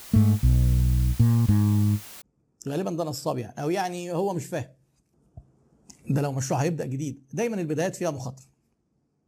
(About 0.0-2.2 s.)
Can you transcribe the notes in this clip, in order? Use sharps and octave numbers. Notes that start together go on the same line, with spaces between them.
G#2 A3
B1
A#2
G#2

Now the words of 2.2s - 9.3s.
ده. غالبا ده نصاب يعني. أو يعني هو مش فاهم. ده لو مشروع هيبدأ جديد. دايما البدايات فيها مخاطرة.